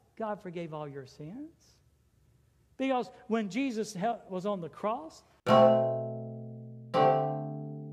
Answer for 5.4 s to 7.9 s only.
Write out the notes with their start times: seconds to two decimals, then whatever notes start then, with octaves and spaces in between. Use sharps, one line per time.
5.46 B2 A3 C4
6.94 D3 A3 C4 G4